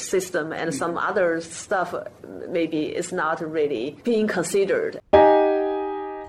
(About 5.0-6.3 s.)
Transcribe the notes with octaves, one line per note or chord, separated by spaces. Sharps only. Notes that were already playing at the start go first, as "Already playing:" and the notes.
D#4 G4 D#5 F#5 G#5 A#5